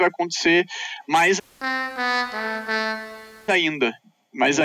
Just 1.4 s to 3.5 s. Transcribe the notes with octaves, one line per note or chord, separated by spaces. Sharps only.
C4
B3
A3
A3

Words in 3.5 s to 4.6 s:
ainda. Mais vou,